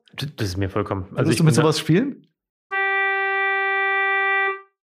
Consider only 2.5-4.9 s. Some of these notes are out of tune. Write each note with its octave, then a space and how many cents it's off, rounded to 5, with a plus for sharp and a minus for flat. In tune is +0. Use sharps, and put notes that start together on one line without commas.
G4 -5